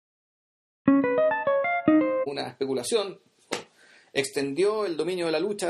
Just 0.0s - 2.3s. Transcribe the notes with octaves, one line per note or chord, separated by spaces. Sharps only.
C#4
B4
D#5
A5
C#5
F5
D#4
C5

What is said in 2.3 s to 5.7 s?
Una especulación. Extendió el dominio de la lucha,